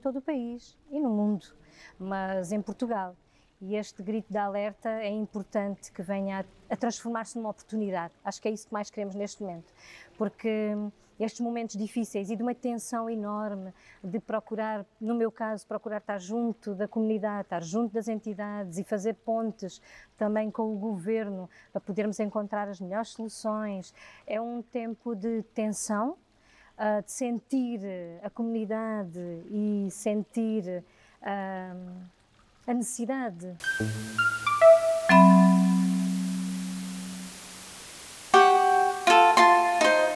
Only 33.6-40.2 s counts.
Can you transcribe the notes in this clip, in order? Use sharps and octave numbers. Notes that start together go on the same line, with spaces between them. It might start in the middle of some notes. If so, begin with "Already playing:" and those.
G6
A2
F6
D6
E5
F#3 C4 E5 B5
F#4 G4 F#5
F4 A4
F4 A5 C6
D#4 C5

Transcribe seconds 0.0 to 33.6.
todo o país e no mundo, mas em Portugal. E este grito de alerta é importante que venha a, a transformar-se numa oportunidade. Acho que é isso que mais queremos neste momento, porque estes momentos difíceis e de uma tensão enorme de procurar, no meu caso, procurar estar junto da comunidade, estar junto das entidades e fazer pontes também com o governo para podermos encontrar as melhores soluções. É um tempo de tensão, ah, de sentir a comunidade e sentir. Uh, a necessidade